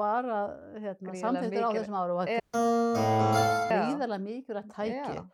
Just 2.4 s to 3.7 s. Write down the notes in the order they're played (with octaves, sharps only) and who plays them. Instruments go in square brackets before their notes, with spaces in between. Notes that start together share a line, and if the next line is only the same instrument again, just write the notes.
[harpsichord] A#3
[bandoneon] A2 [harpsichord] D#4
[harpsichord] G#2
A4 F5 A5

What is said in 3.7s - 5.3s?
gríðarlega mikilvægt tæki Já.